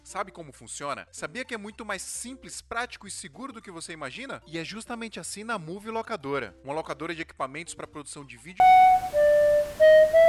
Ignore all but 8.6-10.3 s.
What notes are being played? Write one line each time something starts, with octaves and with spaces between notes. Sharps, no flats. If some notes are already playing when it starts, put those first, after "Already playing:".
Already playing: F#5
D5
D#5
E5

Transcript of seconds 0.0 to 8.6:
Sabe como funciona? Sabia que é muito mais simples, prático e seguro do que você imagina? E é justamente assim na Move Locadora, uma locadora de equipamentos para produção de vídeo